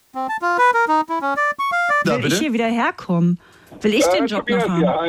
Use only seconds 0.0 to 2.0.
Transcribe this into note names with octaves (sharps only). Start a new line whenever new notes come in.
C4
A5
F4
B4
A#4
D#4
E4
C#4
D5
C#6
F5
D5